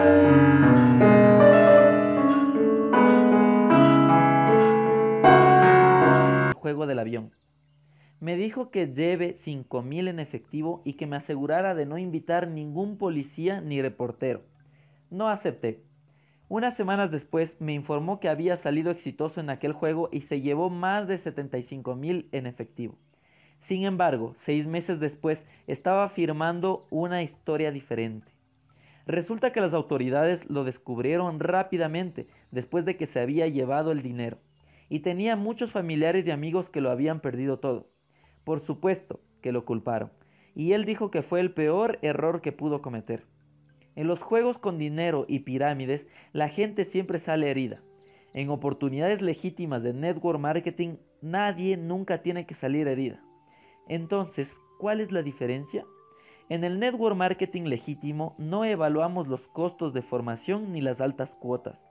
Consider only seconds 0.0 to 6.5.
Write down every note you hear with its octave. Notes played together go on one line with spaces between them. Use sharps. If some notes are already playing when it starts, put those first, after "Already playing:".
Already playing: F#2 D4 D5
C#3
B2
G#3
D4 D5
E5
D4 D5
D4
C#4
A3
G#3 B3 B4
G#3
C#3 E4 E5
E3
A3
A3
C#2 F#4 F#5
F#3
C#2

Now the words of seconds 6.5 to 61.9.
juego del avión. Me dijo que lleve 5 mil en efectivo y que me asegurara de no invitar ningún policía ni reportero. No acepté. Unas semanas después me informó que había salido exitoso en aquel juego y se llevó más de 75 mil en efectivo. Sin embargo, seis meses después estaba firmando una historia diferente. Resulta que las autoridades lo descubrieron rápidamente después de que se había llevado el dinero y tenía muchos familiares y amigos que lo habían perdido todo. Por supuesto que lo culparon y él dijo que fue el peor error que pudo cometer. En los juegos con dinero y pirámides, la gente siempre sale herida. En oportunidades legítimas de network marketing, nadie nunca tiene que salir herida. Entonces, ¿cuál es la diferencia? En el network marketing legítimo no evaluamos los costos de formación ni las altas cuotas.